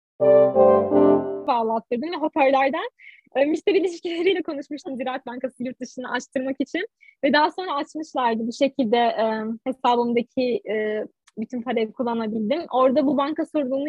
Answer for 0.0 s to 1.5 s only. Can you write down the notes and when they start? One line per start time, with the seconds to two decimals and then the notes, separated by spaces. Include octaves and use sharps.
0.20 C3 G3 A4 D5
0.55 G2 D3 A3 G4 C5
0.90 F2 C3 A3 D4 G4